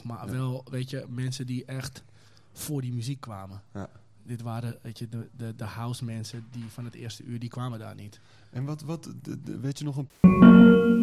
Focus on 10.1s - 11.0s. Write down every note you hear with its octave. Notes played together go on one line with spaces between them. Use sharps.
F#3
A#3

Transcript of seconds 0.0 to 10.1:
Maar Ja. wel, weet je, mensen die echt voor die muziek kwamen. Ja. Dit waren, weet je, de, de, de house mensen die van het eerste uur, die kwamen daar niet. En wat, wat de- de- weet je nog een